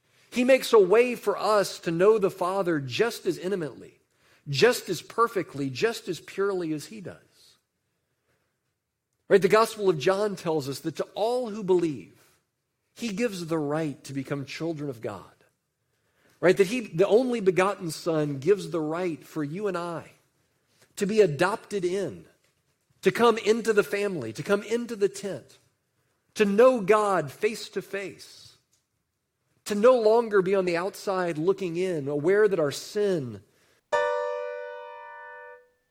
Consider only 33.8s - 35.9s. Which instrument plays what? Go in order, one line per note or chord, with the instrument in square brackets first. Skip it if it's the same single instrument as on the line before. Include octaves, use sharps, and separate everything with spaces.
[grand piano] B4 D5 A#5 A6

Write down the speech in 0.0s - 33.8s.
He makes a way for us to know the Father just as intimately, just as perfectly, just as purely as he does. Right? The Gospel of John tells us that to all who believe, he gives the right to become children of God. Right? That he, the only begotten Son, gives the right for you and I to be adopted in, to come into the family, to come into the tent, to know God face to face, to no longer be on the outside looking in, aware that our sin